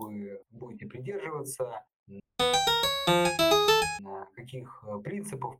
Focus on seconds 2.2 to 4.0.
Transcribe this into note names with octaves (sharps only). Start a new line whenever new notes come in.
B3
G5
A#4
C#5
F3
G#5
E4
G#4
A4
G#5